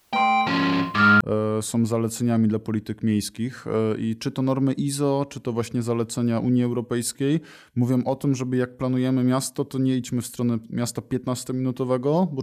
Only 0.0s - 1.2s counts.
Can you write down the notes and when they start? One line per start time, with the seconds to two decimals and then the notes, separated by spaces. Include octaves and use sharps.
0.13 A3 B4 G5 C6
0.47 F3 C#4 C6
0.95 G#2 D6 D#6 F6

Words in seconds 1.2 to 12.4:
e, są zaleceniami dla polityk miejskich e, i czy to normy ISO, czy to właśnie zalecenia Unii Europejskiej mówią o tym, żeby jak planujemy miasto, to nie idźmy w stronę miasta 15-minutowego, bo